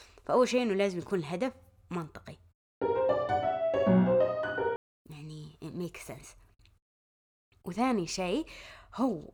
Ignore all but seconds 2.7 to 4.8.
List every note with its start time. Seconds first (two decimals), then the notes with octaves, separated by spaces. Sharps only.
2.81 A#4
2.95 C5
3.09 D5
3.29 F#5
3.43 E5
3.74 C#5
3.87 B1
4.06 C5
4.20 D#5
4.43 F#6
4.58 A#4